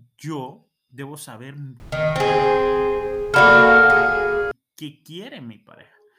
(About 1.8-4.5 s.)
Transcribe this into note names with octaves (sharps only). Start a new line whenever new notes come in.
D#3
C4 G#4
A#3 F#4 A4 D5 B5 F6
F5 F6
G#4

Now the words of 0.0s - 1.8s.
yo debo saber